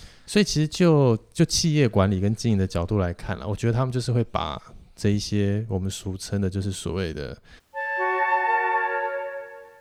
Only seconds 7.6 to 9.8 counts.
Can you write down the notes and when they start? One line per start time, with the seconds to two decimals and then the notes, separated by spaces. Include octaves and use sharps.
7.73 C#5 A5
7.97 F#4
8.22 F#4
8.46 A#4
8.70 C#5